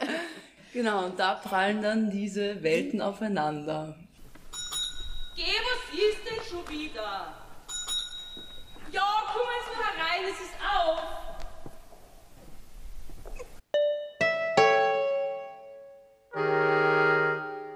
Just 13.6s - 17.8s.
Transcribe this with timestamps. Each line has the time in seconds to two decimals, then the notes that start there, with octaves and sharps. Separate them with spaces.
13.74 D5
14.21 E5
14.57 A4 C#5 G5
16.34 D#3 G4 G#4 A#4 C#5